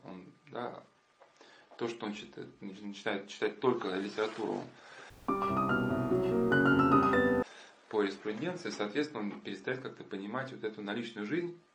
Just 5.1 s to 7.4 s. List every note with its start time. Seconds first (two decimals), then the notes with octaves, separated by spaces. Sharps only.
5.28 G3 D6
5.42 D6
5.49 C2
5.57 D#6
5.69 B2 F6
5.90 C2
6.11 F#3
6.31 A#3
6.51 C#3 F#6
6.66 F6
6.72 F2
6.79 E6
6.92 G3 D#6
7.03 D#6
7.13 B3 A6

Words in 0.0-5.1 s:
Он, да, то, что он читает, начинает читать только литературу